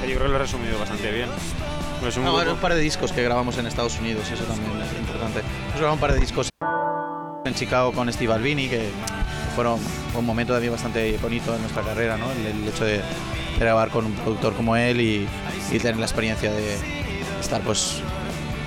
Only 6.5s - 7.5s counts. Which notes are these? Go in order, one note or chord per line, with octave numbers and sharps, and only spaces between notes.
E3 D4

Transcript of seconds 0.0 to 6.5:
sea, yo creo que lo he resumido bastante bien. Pues un Ah, bueno, un par de discos que grabamos en Estados Unidos, eso también es importante. Hemos grabado un par de discos